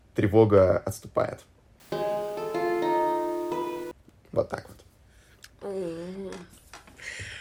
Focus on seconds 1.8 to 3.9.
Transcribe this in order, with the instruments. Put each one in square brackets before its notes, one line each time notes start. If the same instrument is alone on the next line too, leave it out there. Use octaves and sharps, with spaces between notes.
[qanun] G#3
A4
F4
D#4
B4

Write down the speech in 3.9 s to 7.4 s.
Вот так вот.